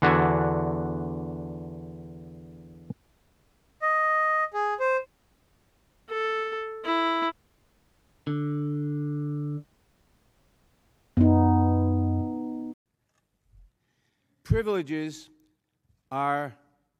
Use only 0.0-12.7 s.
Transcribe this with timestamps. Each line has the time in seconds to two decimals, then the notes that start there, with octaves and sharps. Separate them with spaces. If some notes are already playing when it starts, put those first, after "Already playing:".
0.02 E2 D3 D4 F#4 E5 G#5
3.82 D#5
4.54 G#4
4.80 C5
6.09 A4
6.84 E4
8.27 D3
11.17 F#2 B3 D#4